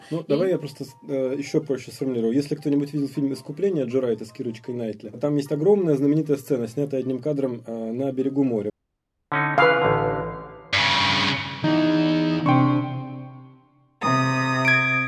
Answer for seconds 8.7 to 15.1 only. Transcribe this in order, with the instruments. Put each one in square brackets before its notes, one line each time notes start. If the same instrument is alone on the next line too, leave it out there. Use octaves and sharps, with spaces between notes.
[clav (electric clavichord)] D3 C#4 D#4
[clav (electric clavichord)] C#3 E3 [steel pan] B4 F5
[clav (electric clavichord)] A1 D3
[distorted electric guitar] G2 C#3
[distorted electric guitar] E2 E4 [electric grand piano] D#4
[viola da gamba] C3 [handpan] D4 [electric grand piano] G5 C6 C#6
[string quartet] C3 D#6
[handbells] G#6 D7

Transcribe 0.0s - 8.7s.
Ну, и... давай я просто э, еще проще сформулирую. Если кто-нибудь видел фильм «Искупление» Джо Райта с Кирочкой Найтли, там есть огромная знаменитая сцена, снятая одним кадром э, на берегу моря.